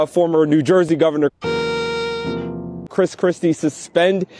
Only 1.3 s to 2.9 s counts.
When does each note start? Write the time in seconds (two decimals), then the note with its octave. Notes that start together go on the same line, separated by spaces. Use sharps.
1.43 E2 C#3 F#3 A#3 A#4
2.24 E2 C3 F3 A#3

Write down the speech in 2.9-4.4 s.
Chris Christie suspend